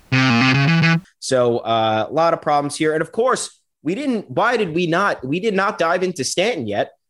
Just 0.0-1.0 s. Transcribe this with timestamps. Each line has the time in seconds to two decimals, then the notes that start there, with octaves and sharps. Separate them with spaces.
0.12 C3
0.30 A#2
0.41 C3
0.54 C#3
0.68 E3
0.82 E3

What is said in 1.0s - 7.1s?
So uh, a lot of problems here. And of course, we didn't. Why did we not? We did not dive into Stanton yet.